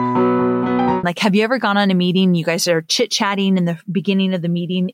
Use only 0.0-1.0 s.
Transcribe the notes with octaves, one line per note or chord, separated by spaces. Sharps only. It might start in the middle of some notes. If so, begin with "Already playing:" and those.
Already playing: B2 B5
F#3 B3
B2
F#3 B3
G5
F#3 A#5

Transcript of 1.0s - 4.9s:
Like, have you ever gone on a meeting? You guys are chit chatting in the beginning of the meeting.